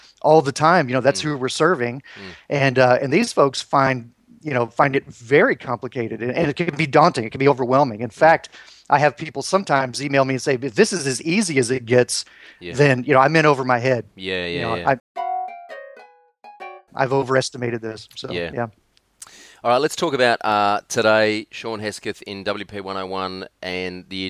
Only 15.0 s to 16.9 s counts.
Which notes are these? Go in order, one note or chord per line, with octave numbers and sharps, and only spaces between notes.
F#4 F5 F#5 B5
F5 G5
C5 C#5 D#5 E5
B4 G#5
G#5
F#4 C#5 D5 G5